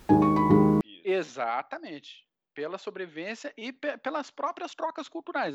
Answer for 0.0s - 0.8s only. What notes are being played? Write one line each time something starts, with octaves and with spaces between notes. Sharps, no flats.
D#2 D#3 G#3 G#5
C#6
B5
D#2 D#3 G#3 B5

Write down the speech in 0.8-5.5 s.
Isso. Exatamente. Pela sobrevivência e pelas próprias trocas culturais.